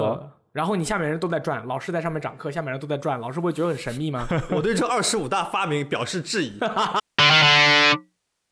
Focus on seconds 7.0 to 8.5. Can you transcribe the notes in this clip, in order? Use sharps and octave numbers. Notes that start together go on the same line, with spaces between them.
D3
D#3
D3